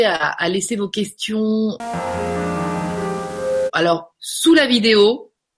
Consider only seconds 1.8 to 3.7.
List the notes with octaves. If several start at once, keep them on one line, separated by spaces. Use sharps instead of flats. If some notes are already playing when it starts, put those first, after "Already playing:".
Already playing: A#3
F2
G#3
D4
D#3
G#3
G4
G#3
C4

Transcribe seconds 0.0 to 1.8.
à, à laisser vos questions.